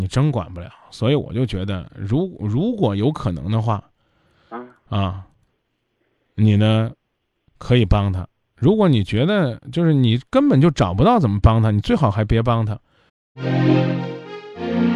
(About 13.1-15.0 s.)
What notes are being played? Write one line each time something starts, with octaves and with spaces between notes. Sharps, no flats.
C3 F3 C4 D#4 A#4
C5
A#4
G#4
F2 F3 A#3 F4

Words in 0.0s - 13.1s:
你真管不了。所以我就觉得，如如果有可能的话，啊，啊，你呢可以帮他。如果你觉得就是你根本就找不到怎么帮他，你最好还别帮他。